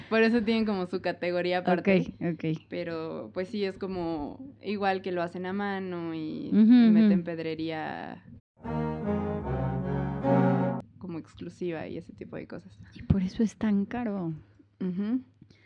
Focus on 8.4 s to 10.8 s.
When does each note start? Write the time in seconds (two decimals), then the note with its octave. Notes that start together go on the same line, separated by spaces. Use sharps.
8.63 D#2 D#3 A#3
9.02 F2 D#3 G#3
9.42 C#2 C3 F#3
9.82 C#2 C#3 F#3
10.22 C3 F#3 A#3 C#4